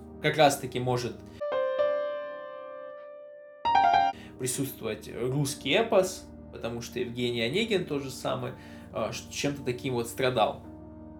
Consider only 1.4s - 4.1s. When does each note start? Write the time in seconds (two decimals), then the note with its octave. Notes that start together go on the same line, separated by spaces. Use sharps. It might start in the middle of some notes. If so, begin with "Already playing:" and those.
Already playing: D5
1.52 C5
1.79 D5
3.65 A#5
3.75 G5
3.84 F5
3.94 G5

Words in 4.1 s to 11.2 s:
присутствовать русский эпос, потому что Евгений Онегин тот же самый а, чем-то таким вот страдал.